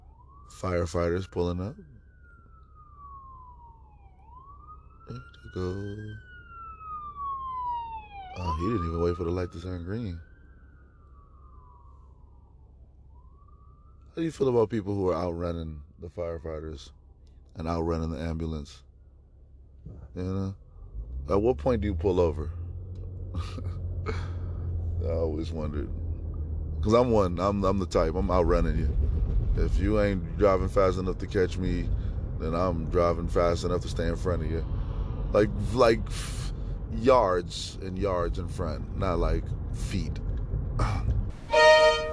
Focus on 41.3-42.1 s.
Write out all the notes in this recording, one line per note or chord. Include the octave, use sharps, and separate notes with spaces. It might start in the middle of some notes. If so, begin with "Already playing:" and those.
A#4 D#5